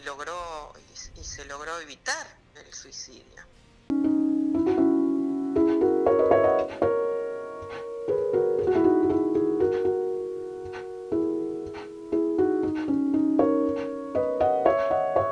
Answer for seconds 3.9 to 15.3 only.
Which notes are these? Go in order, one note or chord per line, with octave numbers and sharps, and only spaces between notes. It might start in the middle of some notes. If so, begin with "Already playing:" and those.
Already playing: C#4 D#4
D#4
E4
F#4
C#4 E4
E4 G#4
F#4 A#4
A#4 C#5
B4 D#5
C#5 E5
D#5 F#5
A#4 C#5
G#4 B4
F#4 A#4
G#4
F#4
E4 G#4
D#4 F#4
F#4
E4 G#4
E4 G#4
F#4 A#4
F#4 A#4
E4 G#4
E4 G#4
D#4 F#4
D#4
C#4
D#4
A#4 C#5
B4 D#5
D#5 F#5
C#5 E5
D#5 F#5
C#5 E5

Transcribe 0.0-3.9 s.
logró y, se logró evitar el suicidio.